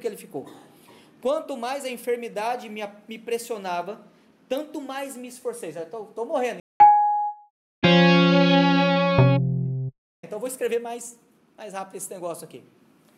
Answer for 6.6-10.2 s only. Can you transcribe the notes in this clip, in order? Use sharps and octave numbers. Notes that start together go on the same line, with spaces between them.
G#5
F3 C#4
C3